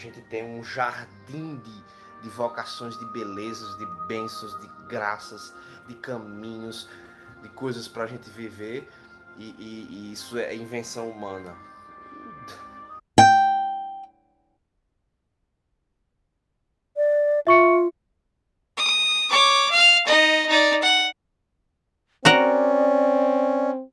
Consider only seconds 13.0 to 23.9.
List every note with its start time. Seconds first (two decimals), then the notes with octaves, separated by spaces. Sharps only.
13.18 G5
16.97 D5
17.47 F4 E5 C#6 C#7
18.77 D#6
19.30 C#5 D6
19.70 F5 F6
20.06 D#4 D#5
20.49 D#4 D5
20.82 F#5
22.25 C4 C#4 F#4 A#4 D5 F#5